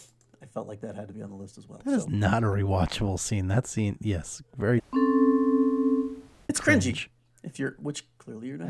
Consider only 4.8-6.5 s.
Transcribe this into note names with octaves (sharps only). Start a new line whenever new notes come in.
C4 C#4 A4